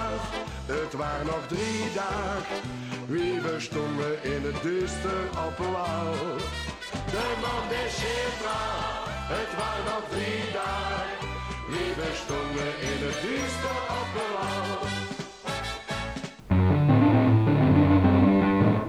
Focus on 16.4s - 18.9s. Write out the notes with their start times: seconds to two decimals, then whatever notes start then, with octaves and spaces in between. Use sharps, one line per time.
16.51 F#2
16.70 D3
16.89 A2 C4
17.01 D4
17.08 A2
17.13 C4
17.28 A2
17.47 D3 D4
17.61 C4
17.65 F#2
17.76 D4
17.85 F#2
17.90 D4
18.04 G2 C4
18.22 G2
18.42 G2
18.61 A2 D#3